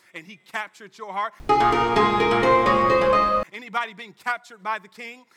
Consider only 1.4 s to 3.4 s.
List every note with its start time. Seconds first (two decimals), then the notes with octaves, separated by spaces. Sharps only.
1.49 G#4
1.60 A#2
1.72 A#4
1.96 G#3 G#4
2.20 A#4
2.31 A#2
2.43 C5
2.66 G#3 C#5
2.90 C5
3.01 G#3
3.13 D#5